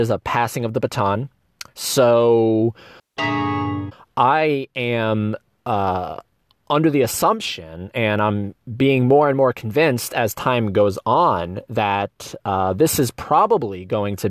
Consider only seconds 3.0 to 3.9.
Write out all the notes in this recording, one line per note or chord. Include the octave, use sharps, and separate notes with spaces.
G2 A#2 D3 G#4 E5 A#5 C#6 D#6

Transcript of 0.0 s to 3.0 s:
is a passing of the baton. So